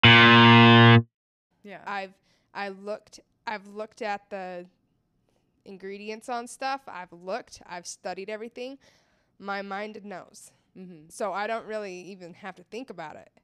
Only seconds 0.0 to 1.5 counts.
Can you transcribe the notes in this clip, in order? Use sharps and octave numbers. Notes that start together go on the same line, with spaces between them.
A#2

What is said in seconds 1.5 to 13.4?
Yeah. I've I looked I've looked at the ingredients on stuff. I've looked. I've studied everything. My mind knows. mm-hmm. So I don't really even have to think about it.